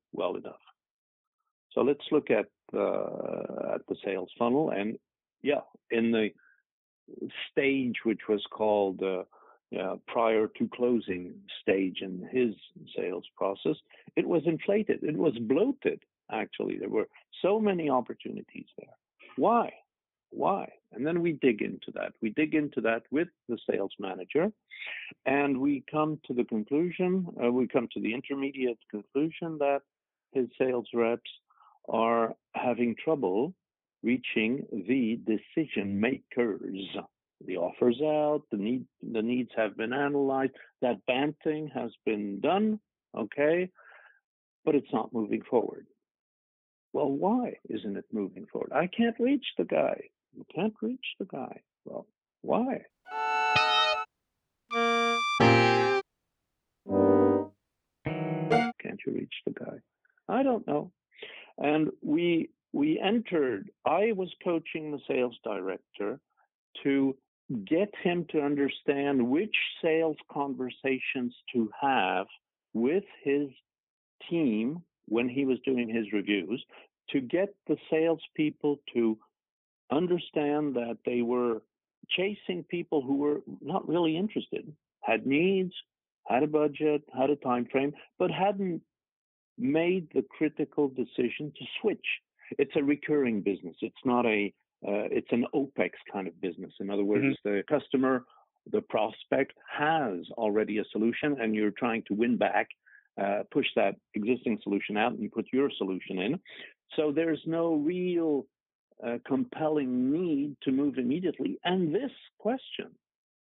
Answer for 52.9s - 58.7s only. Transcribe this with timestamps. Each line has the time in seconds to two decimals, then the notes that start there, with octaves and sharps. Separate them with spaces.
53.12 A4 F#5 E6
53.56 D#5
54.72 A#3 D6
55.41 A#2 C4 G4 G#5
56.89 G2 G3 A#3 B3 D#4
58.06 D#3 E3 F#3
58.51 A#3 F5 F#5